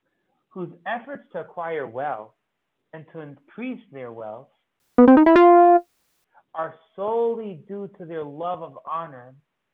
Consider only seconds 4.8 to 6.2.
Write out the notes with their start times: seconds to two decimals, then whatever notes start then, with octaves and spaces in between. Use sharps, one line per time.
4.98 B3
5.08 C4
5.17 D#4
5.26 E4
5.36 F4